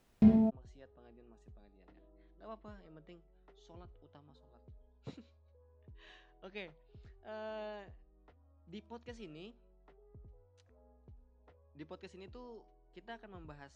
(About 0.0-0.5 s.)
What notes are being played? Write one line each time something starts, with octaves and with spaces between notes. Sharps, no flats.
A3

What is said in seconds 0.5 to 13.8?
maksiat pengajian maksiat pengajian ya nggak apa-apa yang penting sholat utama sholat oke okay. uh, eh, di podcast ini di podcast ini tuh kita akan membahas